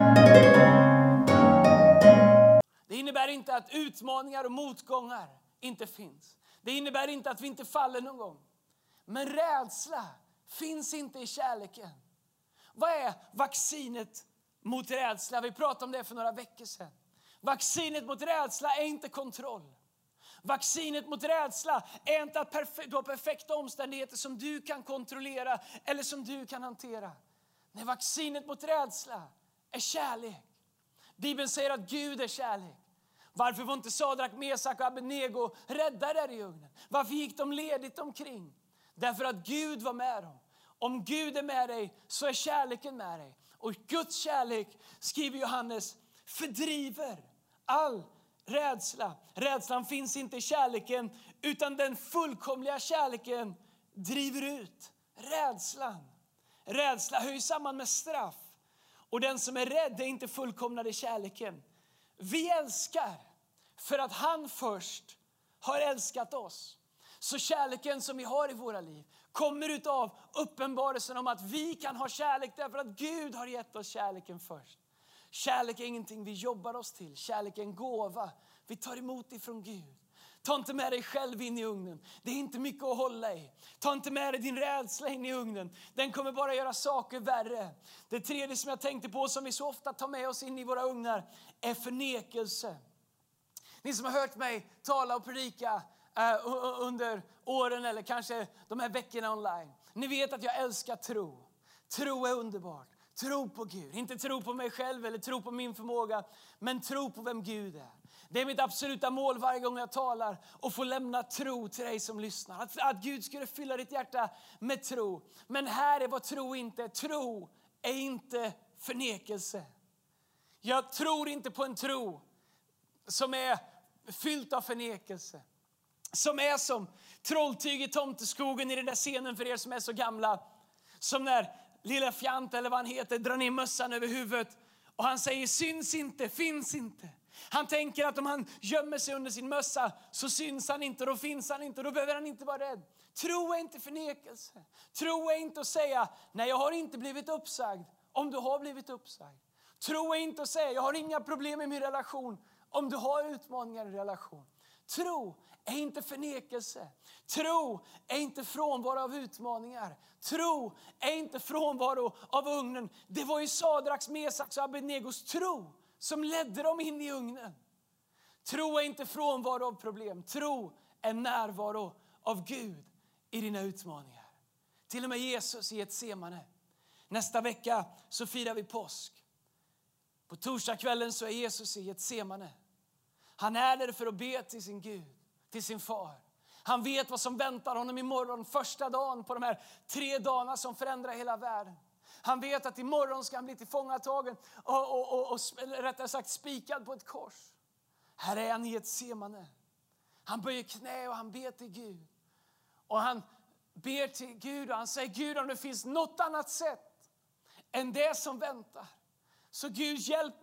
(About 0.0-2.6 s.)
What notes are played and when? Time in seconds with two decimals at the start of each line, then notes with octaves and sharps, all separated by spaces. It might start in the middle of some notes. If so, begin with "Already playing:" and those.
Already playing: A#2 G#3 C#4
0.16 D#5
0.26 C#5
0.34 C5
0.43 C#5
0.54 C#3 G#3 C4
1.27 F#2 D#3 A#3 C#4 C#5
1.64 D#5
2.01 A#2 G#3 C#4 D#5